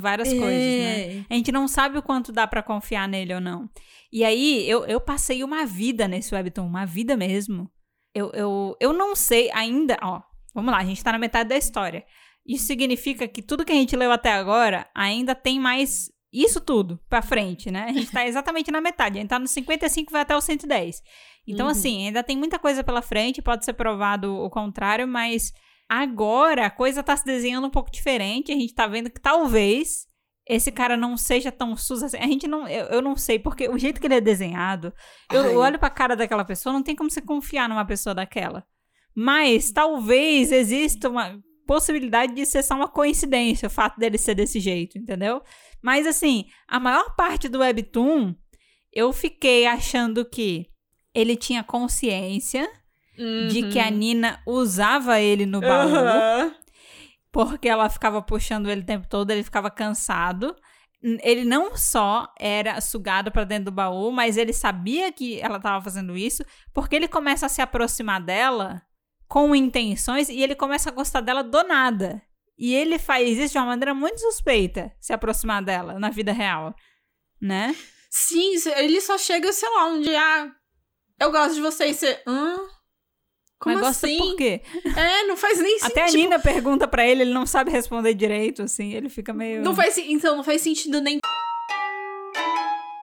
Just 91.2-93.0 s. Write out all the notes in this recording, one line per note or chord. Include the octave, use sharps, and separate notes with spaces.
A#5 E6
G4 G#5
E4 F4 A4 D5
G#5